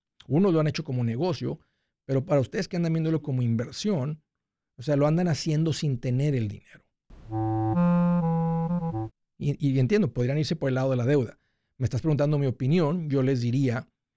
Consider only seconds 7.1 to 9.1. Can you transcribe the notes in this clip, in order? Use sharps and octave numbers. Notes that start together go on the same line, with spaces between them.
A2
F3
E3
F3
E3
A2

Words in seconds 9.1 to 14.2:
Y, y entiendo, podrían irse por el lado de la deuda. Me estás preguntando mi opinión, yo les diría,